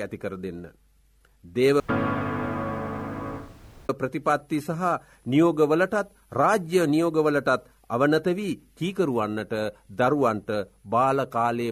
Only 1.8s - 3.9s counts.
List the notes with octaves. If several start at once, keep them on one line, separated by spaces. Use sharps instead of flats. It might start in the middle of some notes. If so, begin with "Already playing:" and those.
G1 A2 B3 C#4 F6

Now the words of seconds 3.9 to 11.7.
ප්‍රතිපත්ති සහ නියෝගවලටත් රාජ්‍ය නියෝගවලටත් අවනත වී කීකරුවන්නට දරුවන්ට බාලකාලයේ